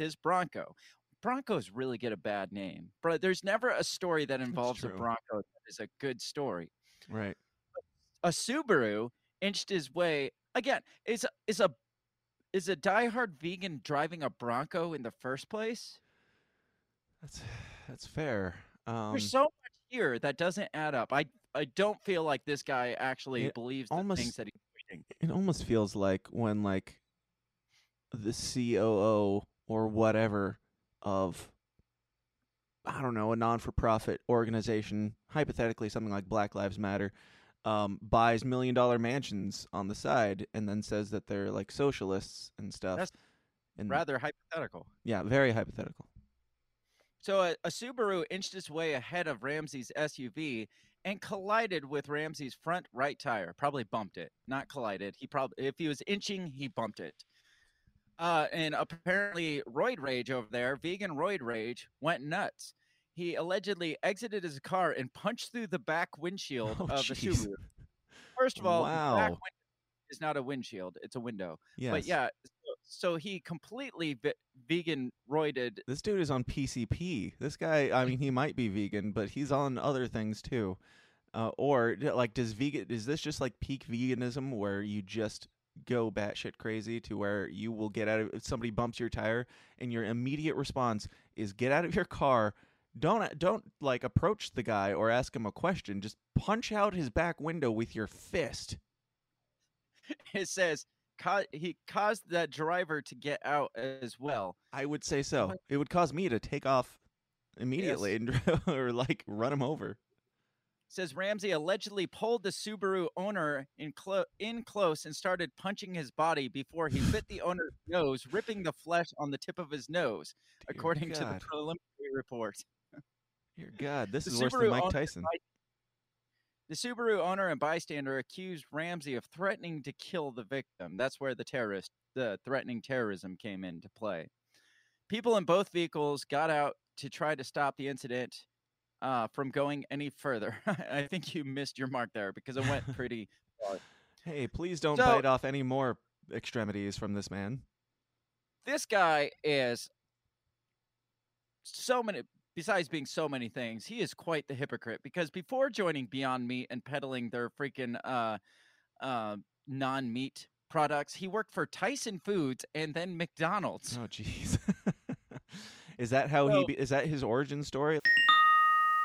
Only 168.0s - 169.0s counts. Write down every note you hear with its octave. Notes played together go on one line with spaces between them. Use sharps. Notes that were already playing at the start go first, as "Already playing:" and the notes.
A#6
F7
D#6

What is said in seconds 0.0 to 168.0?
his Bronco. Broncos really get a bad name, but there's never a story that involves a. Bronco that is a good story. Right. A Subaru inched his way again. Is a is a is a diehard vegan driving a Bronco in the first place? That's that's fair. Um, There's so much here that doesn't add up. I I don't feel like this guy actually believes the almost- things that he's tweeting. it almost feels like when like the COO or whatever of I don't know a non-for-profit organization, hypothetically something like Black Lives Matter, um, buys million dollar mansions on the side and then says that they're like socialists and stuff. That's and Rather hypothetical. yeah, very hypothetical. So a, a Subaru inched its way ahead of Ramsey's SUV and collided with Ramsey's front right tire. Probably bumped it, not collided. He probably, if he was inching, he bumped it. Uh, and apparently, Roid Rage over there, vegan Roid Rage, went nuts. He allegedly exited his car and punched through the back windshield Oh, of the jeez. Subaru. First of all, the Wow. back window is not a windshield; it's a window. Yes. But yeah, so, so he completely ve- vegan roided This dude is on PCP. This guy, I mean, he might be vegan, but he's on other things too. Uh, or like, does vegan? Is this just like peak veganism, where you just go batshit crazy to where you will get out of if somebody bumps your tire, and your immediate response is get out of your car. Don't don't like approach the guy or ask him a question. Just punch out his back window with your fist. it says he caused that driver to get out as well. I would say so. It would cause me to take off immediately and or like run him over. says Ramsey allegedly pulled the Subaru owner in, clo- in close and started punching his body before he bit the owner's nose, ripping the flesh on the tip of his nose, Dear according to the preliminary report. Dear God, this The is worse than Mike Tyson. The Subaru owner and bystander accused Ramsey of threatening to kill the victim. That's where the terrorist, the threatening terrorism came into play. People in both vehicles got out to try to stop the incident uh, from going any further. I think you missed your mark there because it went pretty. Hey, please don't So- bite off any more extremities from this man. this guy is so many besides being so many things he is quite the hypocrite because before joining beyond meat and peddling their freaking uh uh non-meat products he worked for tyson foods and then mcdonald's Oh, jeez. is that how he? Be, is that his origin story?